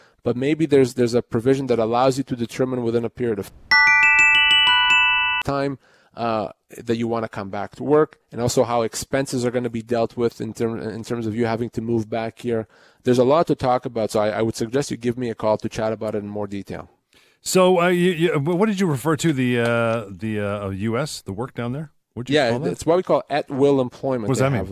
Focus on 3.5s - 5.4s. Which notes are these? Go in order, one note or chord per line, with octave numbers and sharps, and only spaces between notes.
A5 D6 F#6 B6
D7
E7
E7
F#7
F#7
B5 F#6 F#7
E7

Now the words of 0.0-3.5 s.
but maybe there's there's a provision that allows you to determine within a period of